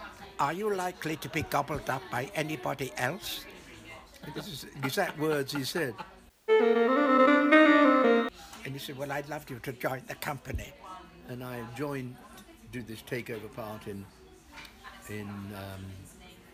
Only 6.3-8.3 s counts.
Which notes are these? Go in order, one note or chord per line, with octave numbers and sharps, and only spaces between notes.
A4
A#3
A#3
C4
D4
C4
C4
D4
D#4
D4
C4
A#3